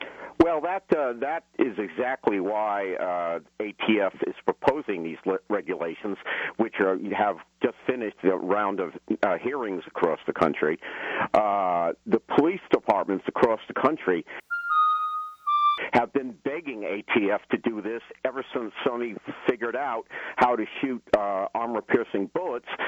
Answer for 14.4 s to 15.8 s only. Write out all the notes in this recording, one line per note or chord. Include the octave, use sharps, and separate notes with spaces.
F6
D#6
D6